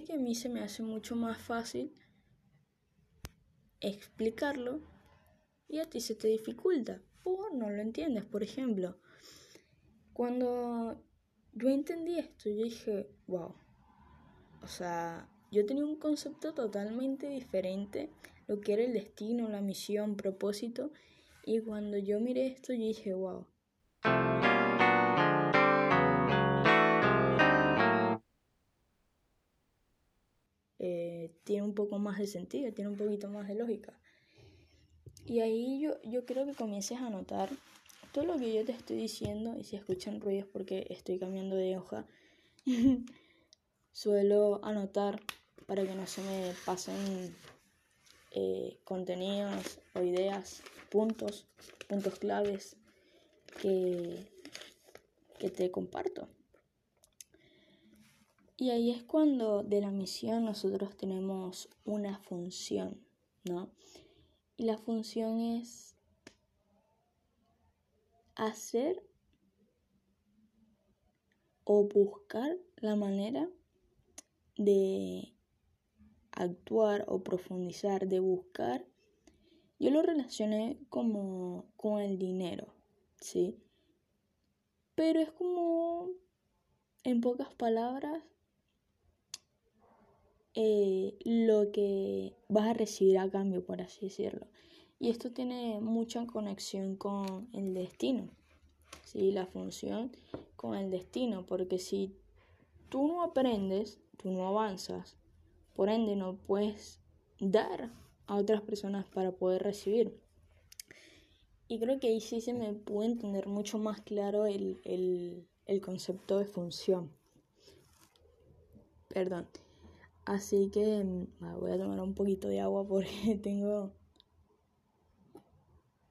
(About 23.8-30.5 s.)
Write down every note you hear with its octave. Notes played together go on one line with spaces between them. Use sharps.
C2 C3 F3 A3
B2 G3 A#3 C#4 F4
A#2 F#3 B3 D4 F#4
D3 F3 G#3
D3 G3 C4
E2 C#3 F#3 B3
C#2 C#3 F#3
E3 A3 D4 F#4
C2 C3 F3 G#3
D2 D3 G3 C4 D#4
A2 F#3 A#3